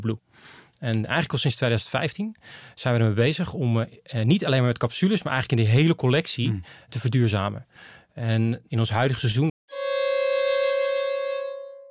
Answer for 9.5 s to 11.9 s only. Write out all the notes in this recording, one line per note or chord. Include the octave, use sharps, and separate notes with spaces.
C5 C#5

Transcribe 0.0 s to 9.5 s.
Blue. En eigenlijk al sinds 2015 zijn we ermee bezig om eh, niet alleen maar met capsules, maar eigenlijk in de hele collectie hm. te verduurzamen. En in ons huidige seizoen